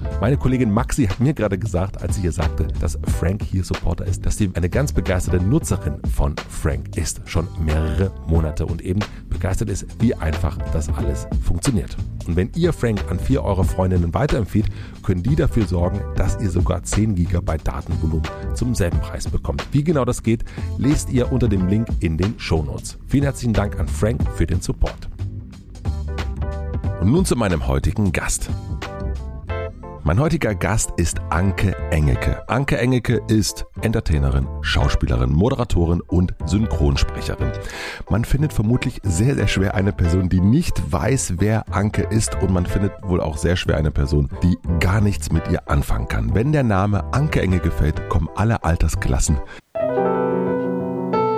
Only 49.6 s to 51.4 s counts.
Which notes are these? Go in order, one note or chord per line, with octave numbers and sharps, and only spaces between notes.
E5
C3 D#5
B4
F#3 G4
A4
C3 B4
F#3
C3 B4
F#3
C3
F#3
B2 A4